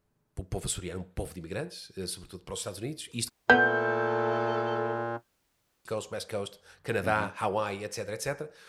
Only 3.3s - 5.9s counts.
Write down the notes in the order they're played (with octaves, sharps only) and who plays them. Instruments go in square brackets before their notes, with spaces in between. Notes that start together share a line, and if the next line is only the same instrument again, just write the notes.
[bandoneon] A#2 [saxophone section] A3 E4 A4 [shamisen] B3 [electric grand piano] G6